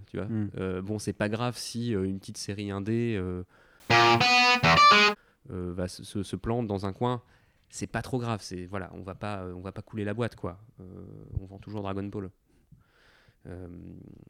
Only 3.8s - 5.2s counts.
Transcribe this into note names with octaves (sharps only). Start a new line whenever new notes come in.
A#2
B3
E2
D5
G#3